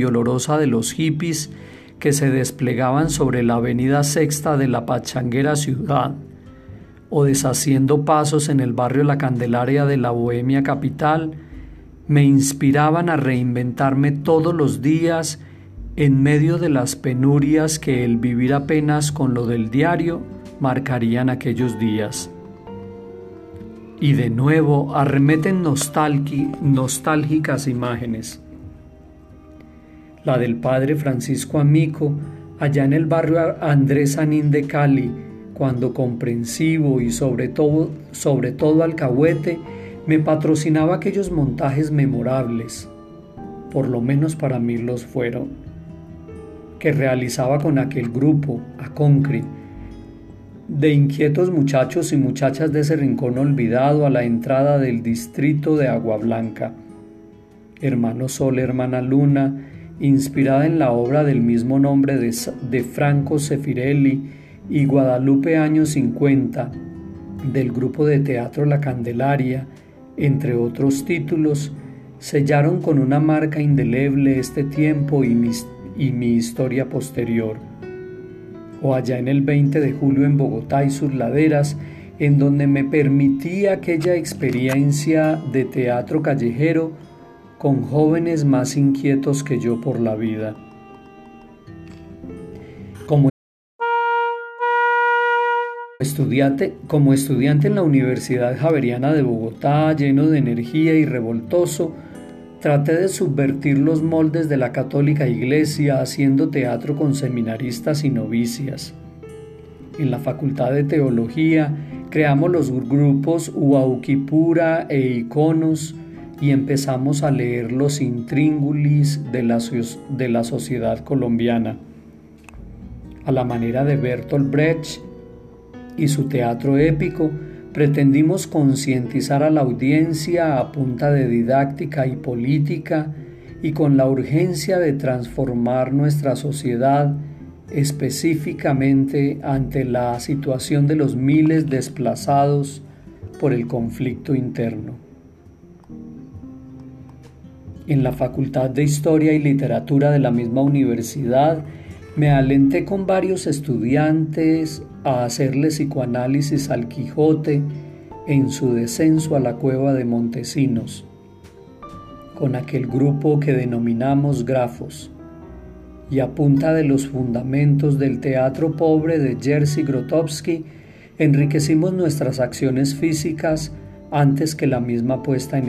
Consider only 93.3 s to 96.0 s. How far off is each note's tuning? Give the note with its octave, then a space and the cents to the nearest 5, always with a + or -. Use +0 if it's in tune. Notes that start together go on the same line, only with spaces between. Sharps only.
A#4 +20
A#4 +45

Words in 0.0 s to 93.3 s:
olorosa de los hippies que se desplegaban sobre la avenida sexta de la pachanguera ciudad, o deshaciendo pasos en el barrio La Candelaria de la Bohemia capital, me inspiraban a reinventarme todos los días en medio de las penurias que el vivir apenas con lo del diario marcarían aquellos días. Y de nuevo arremeten nostálgicas imágenes. La del padre Francisco Amico, allá en el barrio Andrés Anín de Cali, cuando comprensivo y sobre todo, sobre todo alcahuete, me patrocinaba aquellos montajes memorables. Por lo menos para mí los fueron que realizaba con aquel grupo, a Concri, de inquietos muchachos y muchachas de ese rincón olvidado a la entrada del distrito de Agua Blanca. Hermano Sol, hermana Luna, inspirada en la obra del mismo nombre de, de Franco Sefirelli y Guadalupe Años 50, del grupo de teatro La Candelaria, entre otros títulos, sellaron con una marca indeleble este tiempo y mis y mi historia posterior. O allá en el 20 de julio en Bogotá y sus laderas, en donde me permití aquella experiencia de teatro callejero con jóvenes más inquietos que yo por la vida. Como